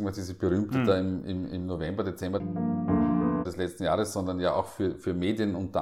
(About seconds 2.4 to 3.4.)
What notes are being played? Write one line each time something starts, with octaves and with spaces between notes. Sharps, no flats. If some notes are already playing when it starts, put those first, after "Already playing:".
Already playing: G2 D3 F3
A#3
D2 D3 F3 A#3
B3